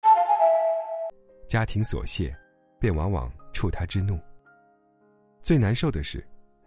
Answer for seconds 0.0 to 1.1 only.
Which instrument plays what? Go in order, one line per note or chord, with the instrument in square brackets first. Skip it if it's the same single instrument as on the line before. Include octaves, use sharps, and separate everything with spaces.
[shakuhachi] A5
F5
G#5
E5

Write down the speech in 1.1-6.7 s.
家庭琐屑，便往往触他之怒。最难受的是，